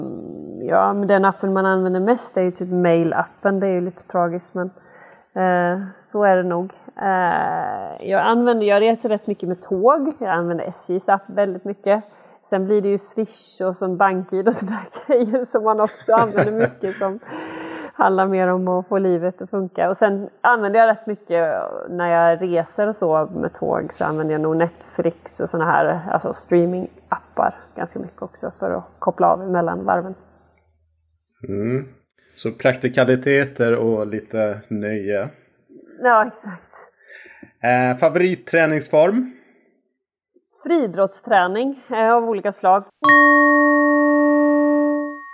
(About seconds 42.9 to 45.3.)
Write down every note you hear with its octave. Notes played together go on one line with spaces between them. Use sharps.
D4 C#6 A#6